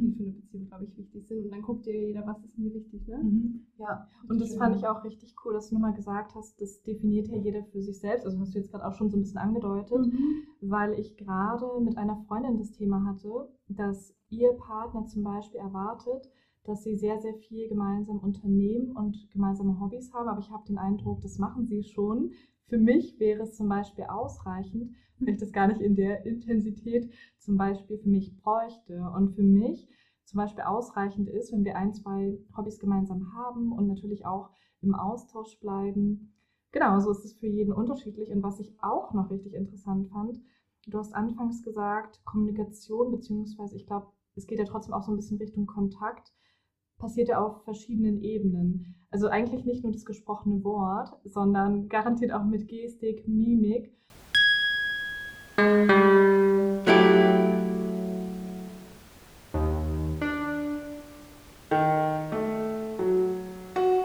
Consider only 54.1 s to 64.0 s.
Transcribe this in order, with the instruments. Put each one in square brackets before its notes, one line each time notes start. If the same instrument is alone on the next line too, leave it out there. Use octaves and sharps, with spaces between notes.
[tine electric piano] G#6
G#3
G3
[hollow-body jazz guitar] F#3 A3 E4 G4
[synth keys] D#2
D4
[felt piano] D#3
A3
F#3
F#4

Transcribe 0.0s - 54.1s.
die für eine Beziehung, glaube ich, wichtig sind. Und dann guckt dir jeder, was ist mir wichtig, ne? Mhm. Ja, und das fand ich auch richtig cool, dass du nochmal gesagt hast, das definiert ja jeder für sich selbst. Also hast du jetzt gerade auch schon so ein bisschen angedeutet, mhm. weil ich gerade mit einer Freundin das Thema hatte, dass ihr Partner zum Beispiel erwartet, dass sie sehr, sehr viel gemeinsam unternehmen und gemeinsame Hobbys haben. Aber ich habe den Eindruck, das machen sie schon. Für mich wäre es zum Beispiel ausreichend, wenn ich das gar nicht in der Intensität zum Beispiel für mich bräuchte. Und für mich zum Beispiel ausreichend ist, wenn wir ein, zwei Hobbys gemeinsam haben und natürlich auch im Austausch bleiben. Genau, so ist es für jeden unterschiedlich. Und was ich auch noch richtig interessant fand, du hast anfangs gesagt, Kommunikation, beziehungsweise ich glaube, es geht ja trotzdem auch so ein bisschen Richtung Kontakt passiert ja auf verschiedenen Ebenen. Also eigentlich nicht nur das gesprochene Wort, sondern garantiert auch mit Gestik, Mimik.